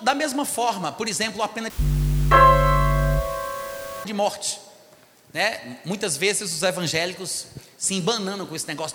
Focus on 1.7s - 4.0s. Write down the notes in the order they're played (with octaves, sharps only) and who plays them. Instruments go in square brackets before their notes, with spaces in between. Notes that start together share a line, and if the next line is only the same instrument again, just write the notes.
[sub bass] G1
[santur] C5 C#5 E5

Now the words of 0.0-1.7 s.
da mesma forma, por exemplo, a pena